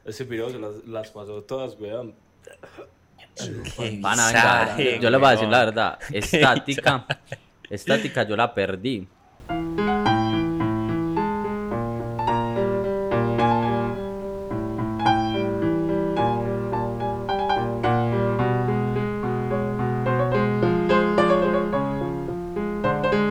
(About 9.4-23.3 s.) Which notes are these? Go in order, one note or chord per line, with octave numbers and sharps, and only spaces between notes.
E3 F5
G#3
F#5
A2 G5
E3
A2
E3
G#3 A5
G#3
A#2
A#2
A5
A#2 A#5
G3
G3
A#2
A#2 G#5
A5
G3 G#5
G3
G3
A2
A2
G#5
A2 G5
G3
E3
G3
A#2 G#5
G3
A#2 A5
G3 G#5
G3 G5
G#5
G5
A#2
A#2 F#5
G3
B2
G#3
G#3
B2
G#3 C#5
B2
B2 C5
C#5
G#3 C5
F3
G#3 C5
F3 D5
C#5
G#3 C5
C#5
C#3 C#5
F3
F3
G#3
D3 C5
C5
G#3